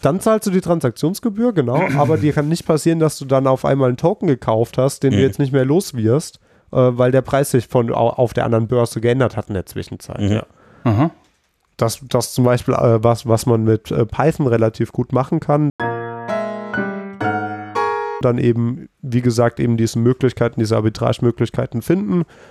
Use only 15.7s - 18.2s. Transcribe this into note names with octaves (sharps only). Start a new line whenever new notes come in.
A#2 A#3 G#6
G#3 E5
G3 F#6
G#2 A3 F#5 F6
G#4 A#4 C#6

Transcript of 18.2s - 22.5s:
dann eben, wie gesagt, eben diese Möglichkeiten, diese Arbitrage-Möglichkeiten finden